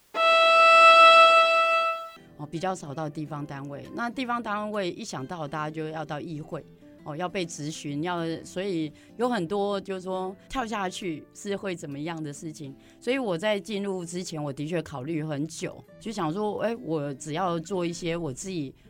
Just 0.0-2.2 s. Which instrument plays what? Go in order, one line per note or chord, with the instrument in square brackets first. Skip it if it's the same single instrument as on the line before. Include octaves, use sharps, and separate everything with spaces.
[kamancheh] E5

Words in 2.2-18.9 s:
哦，比较少到地方单位。那地方单位一想到，大家就要到议会。哦，要被质询，要所以有很多就是说跳下去是会怎么样的事情，所以我在进入之前，我的确考虑很久，就想说，哎，我只要做一些我自己